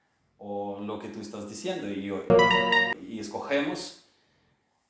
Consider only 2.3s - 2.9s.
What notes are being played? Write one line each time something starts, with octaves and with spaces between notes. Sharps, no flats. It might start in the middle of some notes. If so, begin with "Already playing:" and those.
Already playing: A#2 F#3 A#3
B5
A#5
A#5